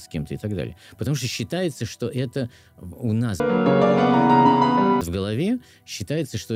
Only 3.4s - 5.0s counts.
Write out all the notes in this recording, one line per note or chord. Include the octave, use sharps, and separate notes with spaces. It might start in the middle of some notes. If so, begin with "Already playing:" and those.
Already playing: D3 A#3 B4
F#3
C#3 C#5
C#3 D5
B3 F#5
E3 A#5
C#3 A#5
C#3 B5
B3 B5
G3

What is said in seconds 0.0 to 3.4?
с кем-то и так далее. Потому что считается, что это у нас